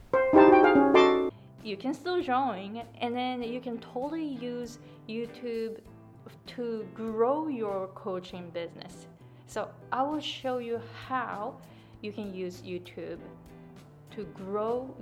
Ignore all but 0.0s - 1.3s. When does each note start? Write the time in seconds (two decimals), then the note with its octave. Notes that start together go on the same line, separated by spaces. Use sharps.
0.14 C5
0.33 D#4 E4 G4 C5 A5
0.48 F#4 G5
0.63 G#4 F5
0.75 C#4
0.94 F#4 A4 D#5 A5 C6 D6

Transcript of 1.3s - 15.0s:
You can still join, and then you can totally use YouTube to grow your coaching business. So, I will show you how you can use YouTube to grow